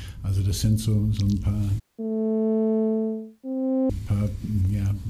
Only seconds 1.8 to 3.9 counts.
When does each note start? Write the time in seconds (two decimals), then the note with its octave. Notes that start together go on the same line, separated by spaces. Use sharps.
2.00 A3
3.45 C4